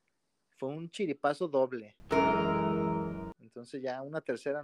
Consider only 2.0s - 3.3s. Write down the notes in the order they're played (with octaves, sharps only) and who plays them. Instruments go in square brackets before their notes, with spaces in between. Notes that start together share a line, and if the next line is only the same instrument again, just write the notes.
[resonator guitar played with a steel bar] F#2 A#4 [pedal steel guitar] E3 G#3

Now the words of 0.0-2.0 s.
fue un chiripazo doble.